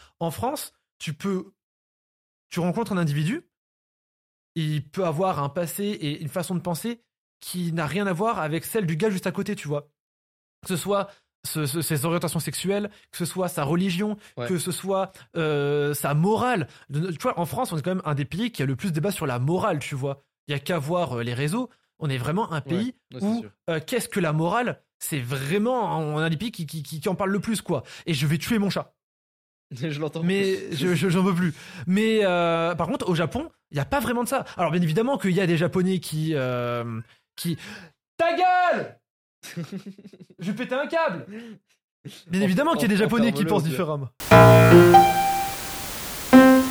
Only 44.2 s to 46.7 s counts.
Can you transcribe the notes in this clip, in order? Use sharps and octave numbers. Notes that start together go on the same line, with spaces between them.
A#1
F3
G5
C4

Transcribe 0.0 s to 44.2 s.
En France, tu peux, tu rencontres un individu, il peut avoir un passé et une façon de penser qui n'a rien à voir avec celle du gars juste à côté, tu vois. Que ce soit ce- ce- ses orientations sexuelles, que ce soit sa religion, Ouais. que ce soit euh, sa morale. Tu vois, en France, on est quand même un des pays qui a le plus de débat sur la morale, tu vois. Il y a qu'à voir euh, les réseaux. On est vraiment un pays Ouais, où euh, qu'est-ce que la morale C'est vraiment on a des pays qui, qui, qui, qui en parlent le plus, quoi. Et je vais tuer mon chat. je l'entends. Mais je je- j'en veux plus. Mais euh, par contre, au Japon, il y a pas vraiment de ça. Alors bien évidemment qu'il y a des Japonais qui euh, qui ta gueule. je vais péter un câble. Bien En- évidemment qu'il y a des Japonais qui pensent différemment.